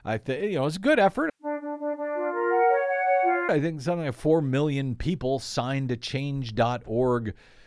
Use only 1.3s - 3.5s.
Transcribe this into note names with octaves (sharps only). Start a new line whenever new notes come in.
D4
D4
D4
D4
F4
A#4
F#5
C#5
F#5
C#5
F4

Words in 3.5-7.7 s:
I think something like four million people signed a Change.org